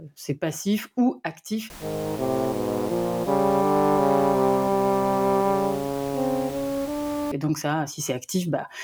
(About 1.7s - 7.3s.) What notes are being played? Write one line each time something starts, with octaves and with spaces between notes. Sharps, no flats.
G#2 D#3
A2 C3
G#2 B2
A#2 F3
C#3 G3
D3
C#3
C3
C3
C#3
C4
C#4
D4